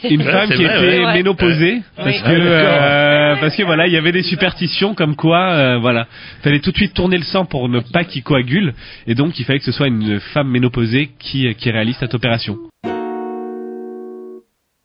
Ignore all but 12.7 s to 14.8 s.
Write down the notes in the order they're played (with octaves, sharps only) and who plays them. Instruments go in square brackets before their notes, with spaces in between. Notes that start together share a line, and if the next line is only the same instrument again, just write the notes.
[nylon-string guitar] A#3 D#4 F#4 A4 A#4 F#5